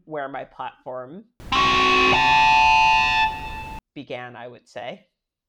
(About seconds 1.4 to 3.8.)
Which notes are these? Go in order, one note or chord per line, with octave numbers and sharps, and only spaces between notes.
C4 F#4
F#5 A5